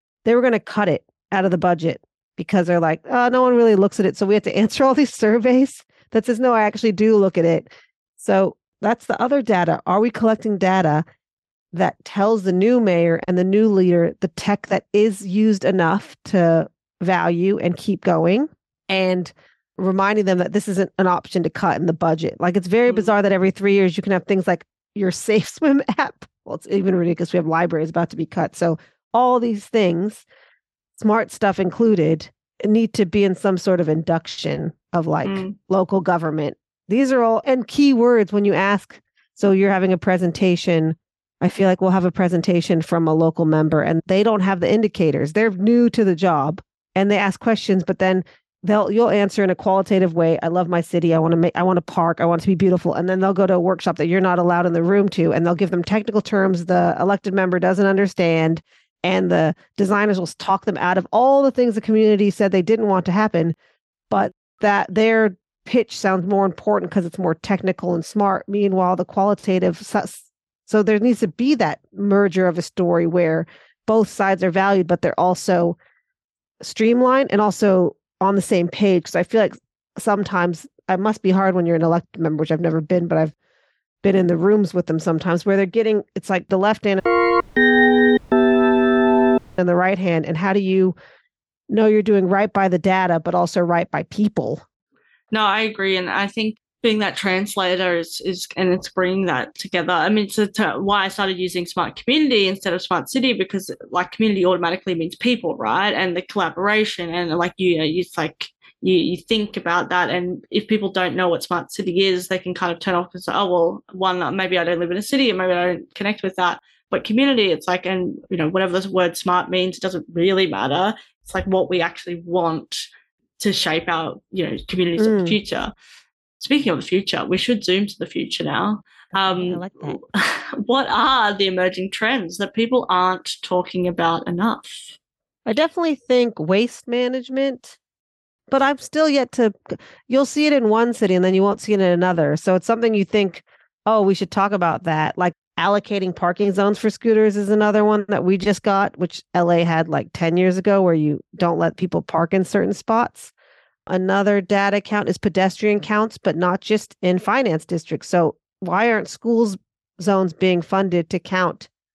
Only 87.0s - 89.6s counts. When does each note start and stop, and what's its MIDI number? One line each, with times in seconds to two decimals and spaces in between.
87.05 87.40 65
87.05 87.40 70
87.05 87.40 77
87.05 87.40 84
87.05 87.40 85
87.56 88.17 59
87.56 88.17 68
87.56 88.17 79
87.56 88.17 94
88.32 89.37 59
88.32 89.37 67
88.32 89.37 76
88.32 89.37 81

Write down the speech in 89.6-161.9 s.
and the right hand. And how do you know you're doing right by the data, but also right by people? No, I agree. And I think being that translator is, is and it's bringing that together. I mean, it's to, why I started using smart community instead of smart city because like community automatically means people, right? And the collaboration and like you, know, it's like you, you think about that. And if people don't know what smart city is, they can kind of turn off and say, oh, well, one, maybe I don't live in a city and maybe I don't connect with that. But community, it's like, and, you know, whatever this word smart means, it doesn't really matter. It's like what we actually want to shape our, you know, communities mm. of the mm. future. speaking of the future, we should zoom to the future now. Um, I like that. what are the emerging trends that people aren't talking about enough? I definitely think waste management, but I'm still yet to. You'll see it in one city and then you won't see it in another. So it's something you think, oh, we should talk about that. Like allocating parking zones for scooters is another one that we just got, which LA had like 10 years ago, where you don't let people park in certain spots. Another data count is pedestrian counts, but not just in finance districts. So why aren't schools zones being funded to count?